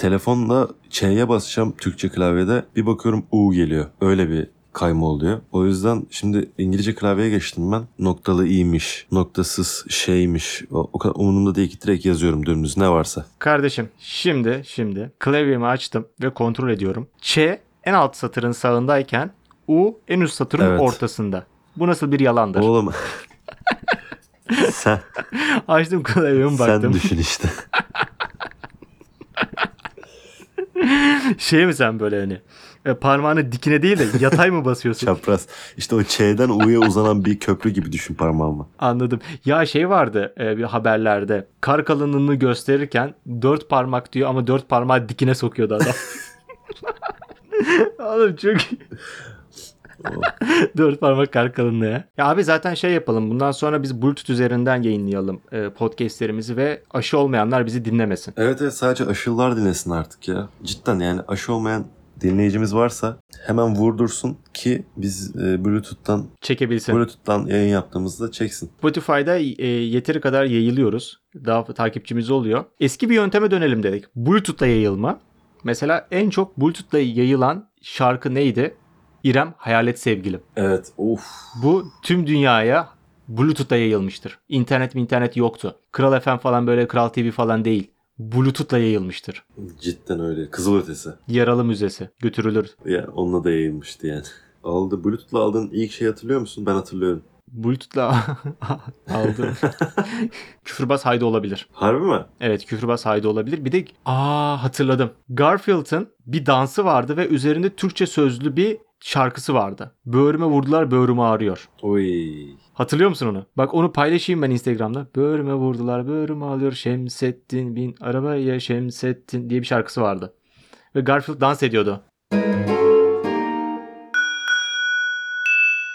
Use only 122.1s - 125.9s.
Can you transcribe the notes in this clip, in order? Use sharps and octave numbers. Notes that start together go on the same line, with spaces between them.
G#3 E4 A#4 B4 D#5
G#2
C#4 F4 F#4 A4 A#4
A#3 D#4 G4 A#4
F#6
F#6
E7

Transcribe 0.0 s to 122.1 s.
Telefonla Ç'ye basacağım Türkçe klavyede. Bir bakıyorum U geliyor. Öyle bir kayma oluyor. O yüzden şimdi İngilizce klavyeye geçtim ben. Noktalı iyiymiş, noktasız şeymiş. O, o kadar umurumda değil ki direkt yazıyorum dümdüz ne varsa. Kardeşim şimdi şimdi klavyemi açtım ve kontrol ediyorum. Ç en alt satırın sağındayken U en üst satırın Evet. ortasında. Bu nasıl bir yalandır? Oğlum sen, Açtım klavyemi sen baktım. düşün işte. şey mi sen böyle hani e, parmağını dikine değil de yatay mı basıyorsun? Çapraz. İşte o Ç'den U'ya uzanan bir köprü gibi düşün parmağımı. Anladım. Ya şey vardı e, bir haberlerde. Kar kalınlığını gösterirken dört parmak diyor ama dört parmağı dikine sokuyordu adam. Oğlum çok. Dört parmak kar kalınlığı. Ya Ya abi zaten şey yapalım. Bundan sonra biz Bluetooth üzerinden yayınlayalım e, podcastlerimizi ve aşı olmayanlar bizi dinlemesin. Evet evet sadece aşılılar dinlesin artık ya. Cidden yani aşı olmayan dinleyicimiz varsa hemen vurdursun ki biz e, Bluetooth'tan Çekebilsin. Bluetooth'tan yayın yaptığımızda çeksin. Spotify'da e, yeteri kadar yayılıyoruz. Daha takipçimiz oluyor. Eski bir yönteme dönelim dedik. Bluetooth'la yayılma. Mesela en çok Bluetooth'la yayılan şarkı neydi? İrem Hayalet Sevgilim. Evet of. Bu tüm dünyaya Bluetooth'la yayılmıştır. İnternet mi internet yoktu. Kral FM falan böyle Kral TV falan değil. Bluetooth'la yayılmıştır. Cidden öyle. Kızıl ötesi. Yaralı müzesi götürülür. Ya onunla da yayılmıştı yani. Aldı. Bluetooth'la aldığın ilk şey hatırlıyor musun? Ben hatırlıyorum. Bluetooth'la aldım. Küfürbaz haydi olabilir. Harbi mi? Evet küfürbaz haydi olabilir. Bir de aa hatırladım. Garfield'ın bir dansı vardı ve üzerinde Türkçe sözlü bir şarkısı vardı. Böğrüme vurdular böğrüm ağrıyor. Oy. Hatırlıyor musun onu? Bak onu paylaşayım ben Instagram'da. Böğrüme vurdular böğrüm ağrıyor Şemsettin bin arabaya Şemsettin diye bir şarkısı vardı. Ve Garfield dans ediyordu.